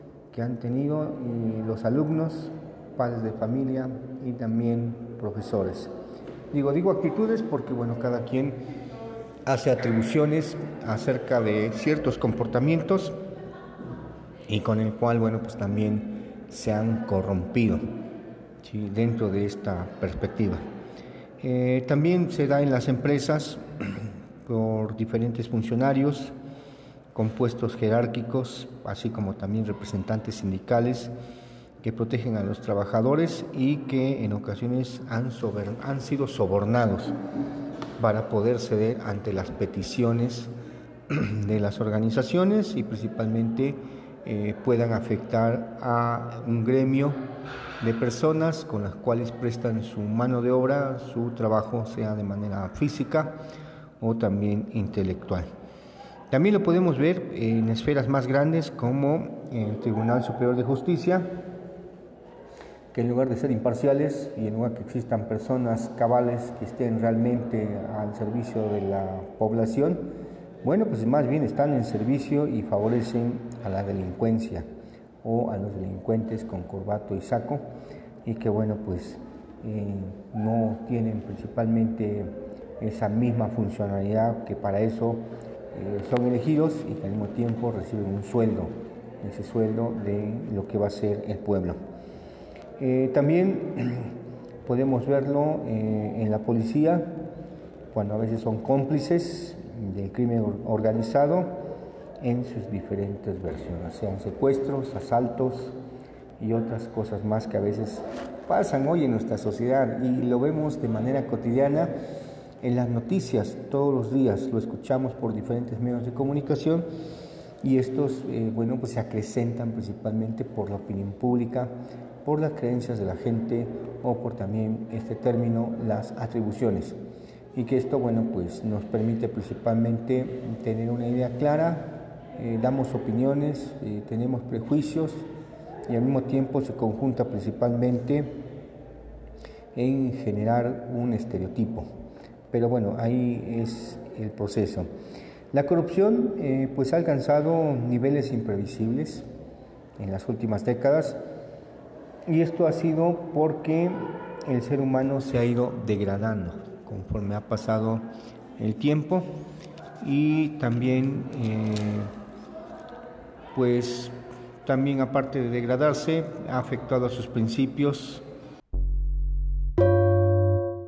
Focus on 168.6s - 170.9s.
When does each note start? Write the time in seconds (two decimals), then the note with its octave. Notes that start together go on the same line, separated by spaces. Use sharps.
168.73 F#1
169.78 G2 F4 C#5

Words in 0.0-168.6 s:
que han tenido los alumnos, padres de familia y también profesores. Digo, digo actitudes porque bueno, cada quien hace atribuciones acerca de ciertos comportamientos y con el cual, bueno, pues también se han corrompido dentro de esta perspectiva. Eh, también se da en las empresas por diferentes funcionarios, con puestos jerárquicos, así como también representantes sindicales que protegen a los trabajadores y que en ocasiones han, sido sobornados para poder ceder ante las peticiones de las organizaciones y principalmente eh, puedan afectar a un gremio de personas con las cuales prestan su mano de obra, su trabajo, sea de manera física o también intelectual. También lo podemos ver en esferas más grandes como el Tribunal Superior de Justicia, que en lugar de ser imparciales y en lugar que existan personas cabales que estén realmente al servicio de la población, bueno, pues más bien están en servicio y favorecen a la delincuencia o a los delincuentes con corbato y saco y que bueno, pues eh, no tienen principalmente esa misma funcionalidad que para eso eh, son elegidos y que al mismo tiempo reciben un sueldo, ese sueldo de lo que va a ser el pueblo. Eh, también podemos verlo eh, en la policía, cuando a veces son cómplices del crimen organizado en sus diferentes versiones, sean secuestros, asaltos y otras cosas más que a veces pasan hoy en nuestra sociedad y lo vemos de manera cotidiana en las noticias todos los días, lo escuchamos por diferentes medios de comunicación y estos, eh, bueno, pues se acrecentan principalmente por la opinión pública, por las creencias de la gente o por también este término, las atribuciones. Y que esto, bueno, pues nos permite principalmente tener una idea clara, eh, damos opiniones, eh, tenemos prejuicios y al mismo tiempo se conjunta principalmente en generar un estereotipo. Pero bueno, ahí es el proceso. La corrupción eh, pues ha alcanzado niveles imprevisibles en las últimas décadas y esto ha sido porque el ser humano se ha ido degradando conforme ha pasado el tiempo y también eh, pues también aparte de degradarse ha afectado a sus principios,